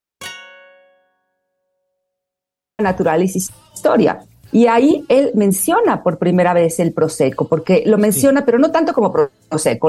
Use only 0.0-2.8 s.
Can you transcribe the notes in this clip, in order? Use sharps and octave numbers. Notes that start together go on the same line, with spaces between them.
C#5 F#5 A#5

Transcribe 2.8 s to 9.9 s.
Naturalis Historia. Y ahí él menciona por primera vez el Prosecco, porque lo menciona, pero no tanto como Prosecco.